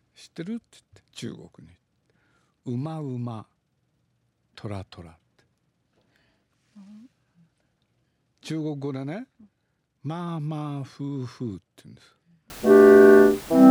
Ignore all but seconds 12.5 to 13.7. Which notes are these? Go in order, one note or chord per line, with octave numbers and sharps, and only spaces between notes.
B2 A3 D4 G4
E3 G3 C4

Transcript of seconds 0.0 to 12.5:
知ってる？って言って中国に「うまうまトラトラ」って。中国語でね「まあまあふうふう」って言うんです。